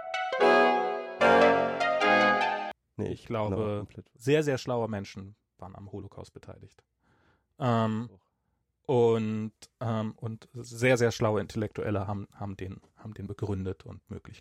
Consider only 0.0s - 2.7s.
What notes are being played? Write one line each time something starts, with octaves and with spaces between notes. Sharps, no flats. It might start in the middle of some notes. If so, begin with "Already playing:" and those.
Already playing: E5 F#5
E5 F#5
C5
F#3 B3 E4 G#4 B4 C#5
F#2 C#3 F3 A#3 C5 D5
D5 E5
D#5 F5
B2 G#3 C4 D#4 G#4 F5 G5
F#5 G#5
G5 A5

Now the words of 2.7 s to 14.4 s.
Nee, ich, ich glaube, sehr, sehr schlaue Menschen waren am Holocaust beteiligt. Ähm, und, ähm, und sehr, sehr schlaue Intellektuelle haben, haben, den, haben den begründet und möglich